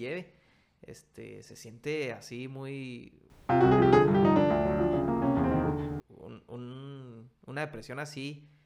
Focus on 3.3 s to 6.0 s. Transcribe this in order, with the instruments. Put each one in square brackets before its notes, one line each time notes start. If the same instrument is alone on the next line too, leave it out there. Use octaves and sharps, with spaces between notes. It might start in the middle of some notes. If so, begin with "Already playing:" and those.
[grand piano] C3 [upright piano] F4
[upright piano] F#4
[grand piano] C2
[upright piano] G#4
[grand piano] F3 [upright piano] G4
[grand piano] D3 [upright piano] G#4
[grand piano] G2
[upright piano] G4
[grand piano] F3 [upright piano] D#4
[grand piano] D3 [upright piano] D4
[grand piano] D2
F#3
F3
C#3
A#3
[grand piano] C3 [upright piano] C#4
[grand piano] E2
[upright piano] C4
[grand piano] D#3
D3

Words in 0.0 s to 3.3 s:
lleve. Este, se siente así muy...